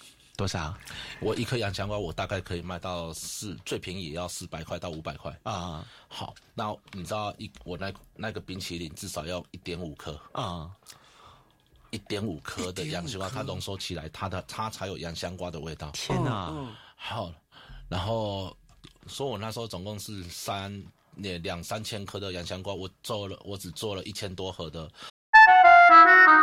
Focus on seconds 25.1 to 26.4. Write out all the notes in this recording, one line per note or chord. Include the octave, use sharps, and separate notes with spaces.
A5
F#5
F5
E4
F#4
D#4